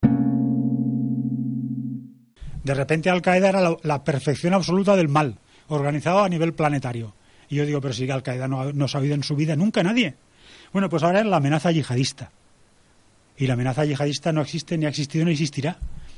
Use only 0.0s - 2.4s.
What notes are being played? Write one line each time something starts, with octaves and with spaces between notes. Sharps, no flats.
C3 A3 A#3 C#4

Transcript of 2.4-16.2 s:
de repente Al Qaeda era la, perfección absoluta del mal, organizado a nivel planetario. Y yo digo, pero si Al Qaeda no, no ha oído en su vida nunca nadie. Bueno, pues ahora es la amenaza yihadista. Y la amenaza yihadista no existe, ni ha existido, ni existirá.